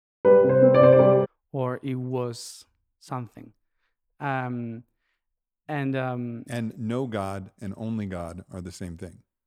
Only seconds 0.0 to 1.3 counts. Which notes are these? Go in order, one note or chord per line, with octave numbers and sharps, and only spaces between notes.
G3 B4
C3
C5
C4
D5
C3 C5
D5
G3